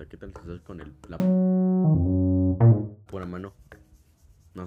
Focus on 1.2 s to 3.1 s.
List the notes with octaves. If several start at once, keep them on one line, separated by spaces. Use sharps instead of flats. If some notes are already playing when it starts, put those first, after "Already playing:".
Already playing: F#3
D#3
F2
F#2
A#2
G#2